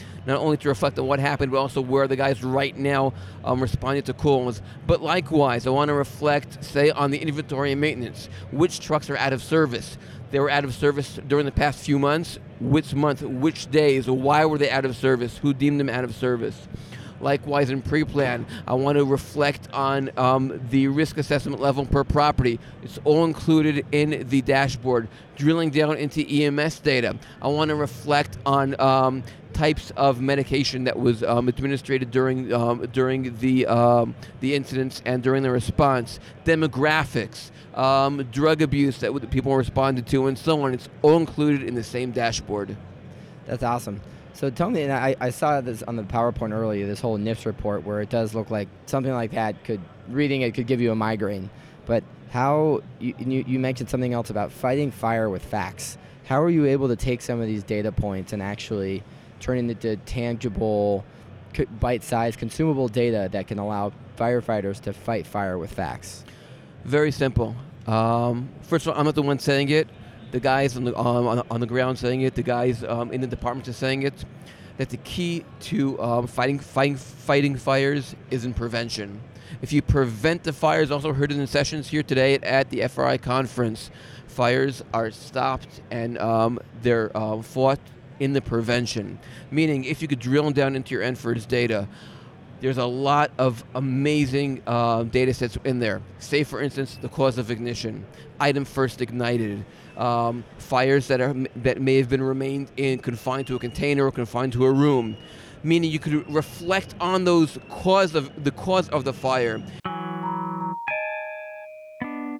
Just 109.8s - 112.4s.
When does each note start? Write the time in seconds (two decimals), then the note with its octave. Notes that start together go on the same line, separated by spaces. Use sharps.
109.85 E3 F#3 G#5
110.23 A#5 B5
110.61 A#5
110.88 D#5 G#5 A5 D7 D#7
112.02 B3 D4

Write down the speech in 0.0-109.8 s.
Not only to reflect on what happened, but also where are the guys right now um, responding to calls. But likewise, I want to reflect, say, on the inventory and maintenance. Which trucks are out of service? They were out of service during the past few months. Which month? Which days? Why were they out of service? Who deemed them out of service? Likewise, in pre-plan, I want to reflect on um, the risk assessment level per property. It's all included in the dashboard. Drilling down into EMS data, I want to reflect on um, types of medication that was um, administered during um, during the um, the incidents and during the response, demographics, um, drug abuse that people responded to, and so on. It's all included in the same dashboard. That's awesome. So tell me, and I, I saw this on the PowerPoint earlier, this whole NFIRS report where it does look like something like that could, reading it could give you a migraine. But how, you, you, you mentioned something else about fighting fire with facts. How are you able to take some of these data points and actually turn it into tangible, bite-sized, consumable data that can allow firefighters to fight fire with facts? Very simple. Um, first of all, I'm not the one saying it. The guys on the um, on, on the ground saying it. The guys um, in the departments are saying it. That the key to um, fighting fighting fighting fires is in prevention. If you prevent the fires, also heard in the sessions here today at, the FRI conference, fires are stopped and um, they're uh, fought in the prevention. Meaning, if you could drill down into your NFIRS data, there's a lot of amazing uh, data sets in there. Say, for instance, the cause of ignition, item first ignited, um, fires that are that may have been remained in confined to a container or confined to a room. Meaning, you could reflect on those cause of the cause of the fire,